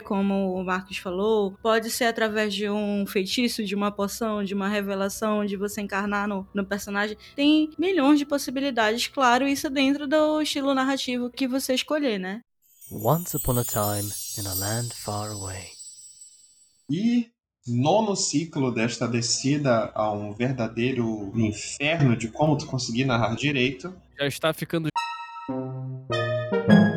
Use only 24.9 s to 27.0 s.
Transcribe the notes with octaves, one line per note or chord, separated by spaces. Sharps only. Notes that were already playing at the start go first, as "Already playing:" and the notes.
A#5 E6
C3
A#2 D#5 A6
G3 A#4
A2 E3 F3 G#3 G#6